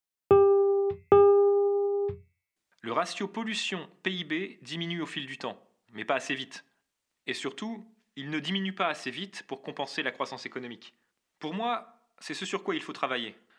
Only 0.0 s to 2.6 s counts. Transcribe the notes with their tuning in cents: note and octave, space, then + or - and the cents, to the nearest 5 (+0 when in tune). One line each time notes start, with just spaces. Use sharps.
G4 +20
G4 +45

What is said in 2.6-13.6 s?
Le ratio pollution-PIB diminue au fil du temps, mais pas assez vite. Et surtout, il ne diminue pas assez vite pour compenser la croissance économique. Pour moi, c'est ce sur quoi il faut travailler.